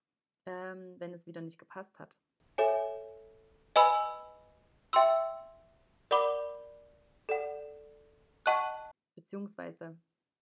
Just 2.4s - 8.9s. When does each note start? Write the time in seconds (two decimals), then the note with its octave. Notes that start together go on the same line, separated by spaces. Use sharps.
2.58 A4 C#5 E5 G#5
3.76 B4 D#5 G#5 B5 E6
4.93 E5 G5 C6 E6
6.11 A#4 D5 F#5 B5 D6
7.29 A4 D5 F#5
8.46 D#5 F#5 A5 C#6 F#6